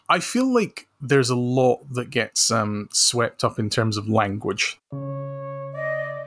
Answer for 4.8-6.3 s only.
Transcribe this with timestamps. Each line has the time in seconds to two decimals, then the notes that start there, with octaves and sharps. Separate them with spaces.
4.92 C#3 C#5
5.74 D5 D#5